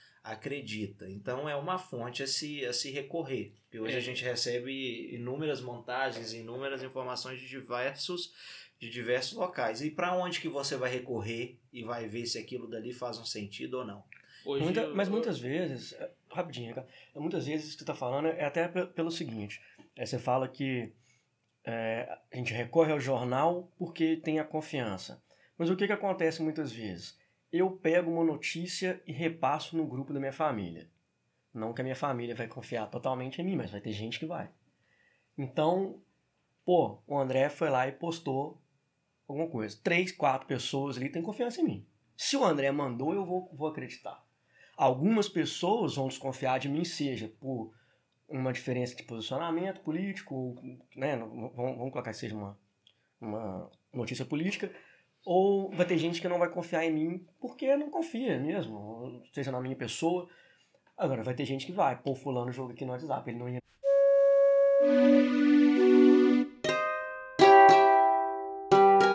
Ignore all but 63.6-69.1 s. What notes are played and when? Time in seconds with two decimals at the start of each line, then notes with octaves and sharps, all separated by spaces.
63.84 C#5
64.78 B3 D4
65.77 F#4
66.64 C5 D#5
67.39 E4 G4 C#5
67.69 E4 G4 E5
68.71 G3 B4
69.00 A#4 G#5